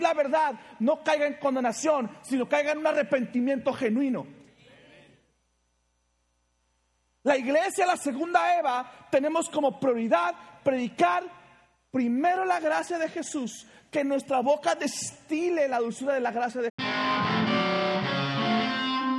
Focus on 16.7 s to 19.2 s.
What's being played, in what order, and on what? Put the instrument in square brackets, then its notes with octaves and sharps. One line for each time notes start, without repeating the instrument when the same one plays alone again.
[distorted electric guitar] G#3 C4
F2 A2
F#3 D5
C#3 C#5
A3 F4
C4